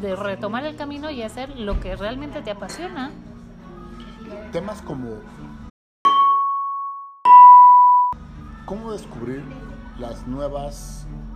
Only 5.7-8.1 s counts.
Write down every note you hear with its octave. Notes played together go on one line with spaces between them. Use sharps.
C#6
B5